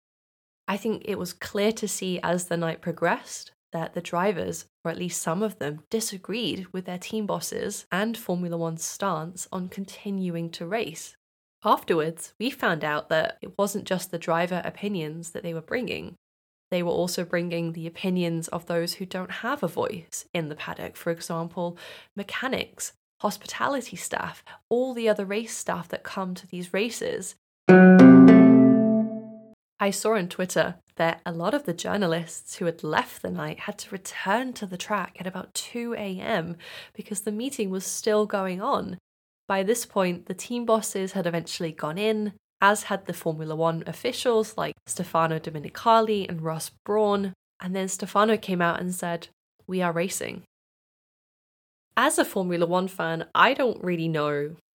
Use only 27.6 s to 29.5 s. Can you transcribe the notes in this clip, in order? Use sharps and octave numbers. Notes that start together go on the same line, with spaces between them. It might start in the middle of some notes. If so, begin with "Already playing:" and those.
F#3
C3
A3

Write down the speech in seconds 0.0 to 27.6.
I think it was clear to see as the night progressed that the drivers, or at least some of them, disagreed with their team bosses and Formula One's stance on continuing to race. Afterwards, we found out that it wasn't just the driver opinions that they were bringing. They were also bringing the opinions of those who don't have a voice in the paddock, for example, mechanics, hospitality staff, all the other race staff that come to these races.